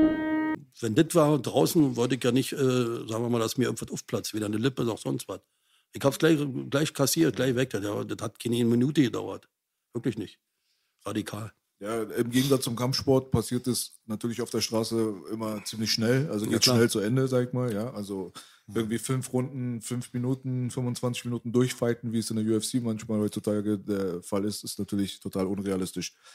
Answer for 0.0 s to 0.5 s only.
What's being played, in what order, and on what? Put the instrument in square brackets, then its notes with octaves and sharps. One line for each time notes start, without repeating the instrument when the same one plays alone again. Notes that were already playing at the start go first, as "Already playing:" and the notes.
Already playing: [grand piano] D#4